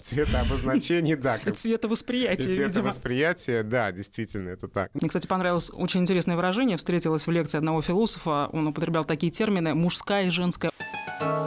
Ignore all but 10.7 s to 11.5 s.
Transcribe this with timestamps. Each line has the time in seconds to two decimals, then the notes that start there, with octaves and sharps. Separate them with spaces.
10.80 A5
10.94 G#5
11.07 F#5
11.20 D#3 A3 C#4 E5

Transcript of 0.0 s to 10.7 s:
цвета обозначений, да. Цветовосприятие, Цветовосприятие, да, действительно, это так. Мне, кстати, понравилось очень интересное выражение. Встретилось в лекции одного философа. Он употреблял такие термины «мужская и женская